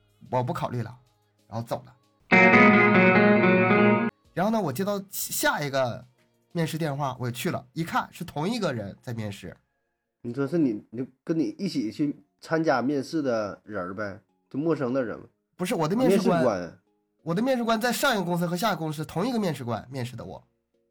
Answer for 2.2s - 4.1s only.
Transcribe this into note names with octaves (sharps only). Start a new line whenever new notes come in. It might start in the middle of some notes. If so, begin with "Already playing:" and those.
A#2 F#3 A#3
A#2 G#3 B3
A#2 G#3
A#2 F#3
A#2 G#3
A#2
F#3
A#2
G#3
A#2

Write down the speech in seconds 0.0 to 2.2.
我不考虑了，然后走了。